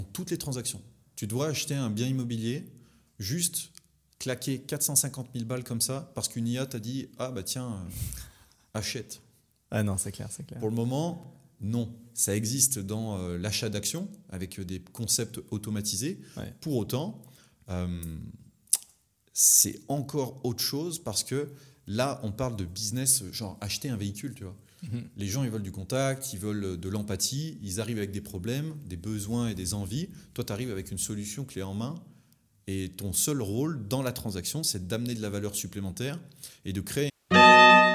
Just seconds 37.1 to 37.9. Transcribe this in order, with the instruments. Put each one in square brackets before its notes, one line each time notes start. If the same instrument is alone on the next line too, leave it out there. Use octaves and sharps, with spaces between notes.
[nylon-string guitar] F#3 B3 [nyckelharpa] D#5 A5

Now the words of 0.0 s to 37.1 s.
toutes les transactions. Tu dois acheter un bien immobilier, juste claquer 450 000 balles comme ça, parce qu'une IA t'a dit Ah bah tiens, euh, achète. Ah non, c'est clair, c'est clair. Pour le moment, non. Ça existe dans euh, l'achat d'actions avec des concepts automatisés. Pour autant, euh, c'est encore autre chose parce que Là, on parle de business, genre acheter un véhicule, tu vois. Mhm. Les gens, ils veulent du contact, ils veulent de l'empathie, ils arrivent avec des problèmes, des besoins et des envies. Toi, tu arrives avec une solution clé en main. Et ton seul rôle dans la transaction, c'est d'amener de la valeur supplémentaire et de créer